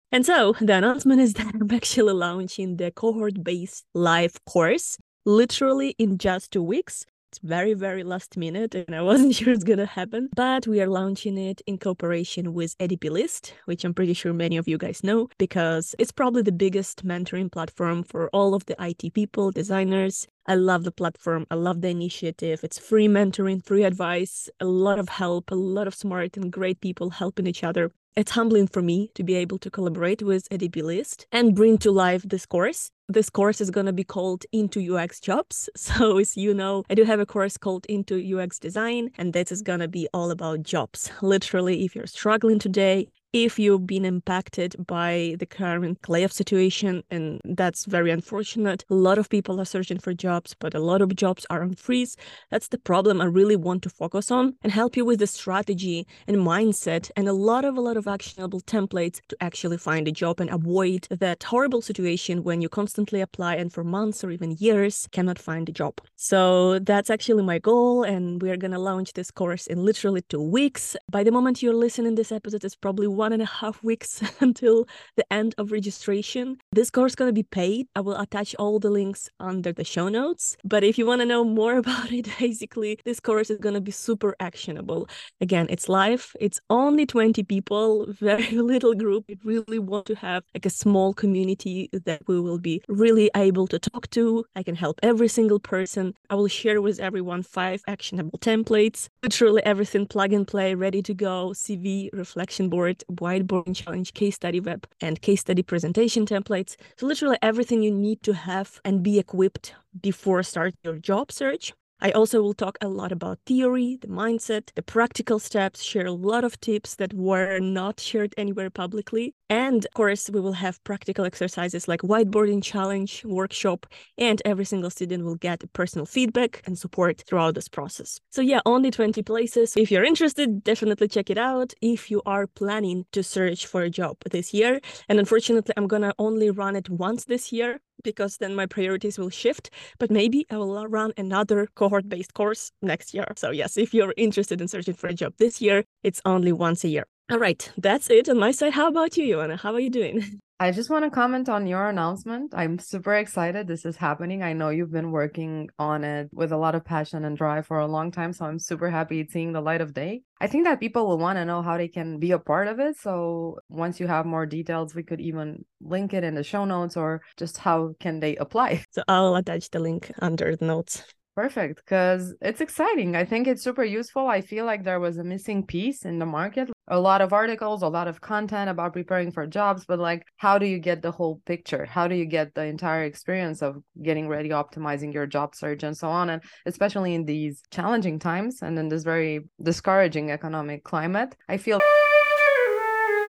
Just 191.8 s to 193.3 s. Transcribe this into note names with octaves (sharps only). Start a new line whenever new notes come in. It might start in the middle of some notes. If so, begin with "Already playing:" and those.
Already playing: D5
D5
C#5
B4
G#4
A4
G#4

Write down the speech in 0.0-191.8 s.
And so the announcement is that I'm actually launching the cohort based live course literally in just two weeks. It's very, very last minute, and I wasn't sure it's gonna happen. But we are launching it in cooperation with ADP List, which I'm pretty sure many of you guys know because it's probably the biggest mentoring platform for all of the IT people, designers. I love the platform. I love the initiative. It's free mentoring, free advice, a lot of help, a lot of smart and great people helping each other. It's humbling for me to be able to collaborate with ADP List and bring to life this course. This course is going to be called Into UX Jobs. So, as you know, I do have a course called Into UX Design, and that is going to be all about jobs. Literally, if you're struggling today, if you've been impacted by the current layoff situation, and that's very unfortunate. A lot of people are searching for jobs, but a lot of jobs are on freeze. That's the problem I really want to focus on and help you with the strategy and mindset and a lot of a lot of actionable templates to actually find a job and avoid that horrible situation when you constantly apply and for months or even years cannot find a job. So that's actually my goal, and we are gonna launch this course in literally two weeks. By the moment you're listening this episode, it's probably one and a half weeks until the end of registration. This course is going to be paid. I will attach all the links under the show notes. But if you want to know more about it, basically, this course is going to be super actionable. Again, it's live. It's only 20 people, very little group. We really want to have like a small community that we will be really able to talk to. I can help every single person. I will share with everyone five actionable templates, literally everything plug and play, ready to go, CV, reflection board, whiteboarding challenge, case study web, and case study presentation templates. So literally everything you need to have and be equipped before start your job search. I also will talk a lot about theory, the mindset, the practical steps, share a lot of tips that were not shared anywhere publicly. And of course, we will have practical exercises like whiteboarding challenge, workshop, and every single student will get personal feedback and support throughout this process. So yeah, only 20 places. If you're interested, definitely check it out if you are planning to search for a job this year. And unfortunately, I'm gonna only run it once this year because then my priorities will shift. But maybe I will run another cohort based course next year. So, yes, if you're interested in searching for a job this year, it's only once a year. All right, that's it on my side. How about you, Ioana? How are you doing? I just want to comment on your announcement. I'm super excited this is happening. I know you've been working on it with a lot of passion and drive for a long time. So I'm super happy it's seeing the light of day. I think that people will want to know how they can be a part of it. So once you have more details, we could even link it in the show notes or just how can they apply. So I'll attach the link under the notes. Perfect, because it's exciting. I think it's super useful. I feel like there was a missing piece in the market. A lot of articles, a lot of content about preparing for jobs, but like, how do you get the whole picture? How do you get the entire experience of getting ready, optimizing your job search, and so on? And especially in these challenging times and in this very discouraging economic climate, I feel